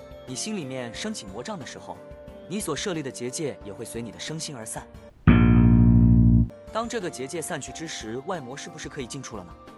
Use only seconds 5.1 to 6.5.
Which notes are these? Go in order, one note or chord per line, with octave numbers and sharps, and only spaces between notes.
A#1 G#2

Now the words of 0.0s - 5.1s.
你心里面升起魔障的时候，你所设立的结界也会随你的生心而散。